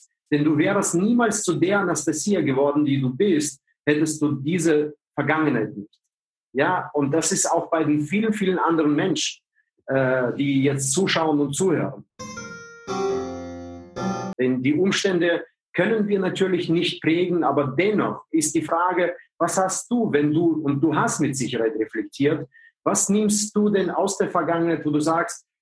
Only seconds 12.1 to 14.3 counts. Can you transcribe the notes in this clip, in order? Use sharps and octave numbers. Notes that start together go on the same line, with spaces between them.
C5 C6
A#4
G3 C4 F#4 G4
F2
B1 F3 G3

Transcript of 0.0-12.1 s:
denn du wärst niemals zu der Anastasia geworden, die du bist, hättest du diese Vergangenheit nicht. Ja, und das ist auch bei den vielen, vielen anderen Menschen, äh, die jetzt zuschauen und zuhören.